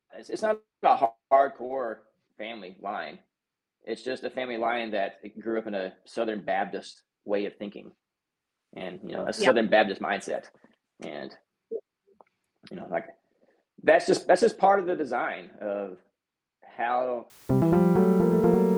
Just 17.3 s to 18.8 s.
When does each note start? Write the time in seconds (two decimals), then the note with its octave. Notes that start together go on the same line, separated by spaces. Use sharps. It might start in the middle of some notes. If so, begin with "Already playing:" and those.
17.49 C3 G3
17.62 E3
17.72 F3 G3
17.96 F#3 A3
18.20 F3 A#3
18.32 A3
18.43 F3 A#3
18.54 F#3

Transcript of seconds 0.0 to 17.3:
it's, it's not a hardcore family line. It's just a family line that grew up in a Southern Baptist way of thinking, and you know a Southern Baptist mindset, and you know like that's just that's just part of the design of how